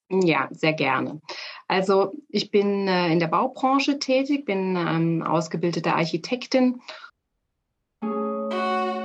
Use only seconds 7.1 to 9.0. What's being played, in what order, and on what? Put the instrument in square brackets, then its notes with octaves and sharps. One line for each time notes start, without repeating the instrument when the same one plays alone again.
[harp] A3 C#4 G#4
[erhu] F#4